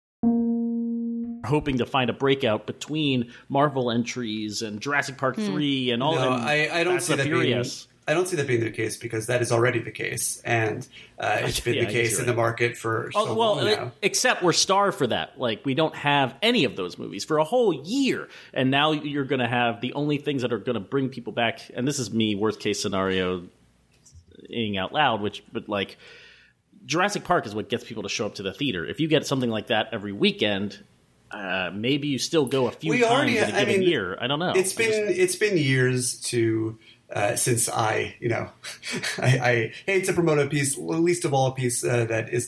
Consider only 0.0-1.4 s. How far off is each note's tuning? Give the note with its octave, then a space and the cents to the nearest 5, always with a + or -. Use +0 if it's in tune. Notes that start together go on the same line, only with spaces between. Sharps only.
A#3 +0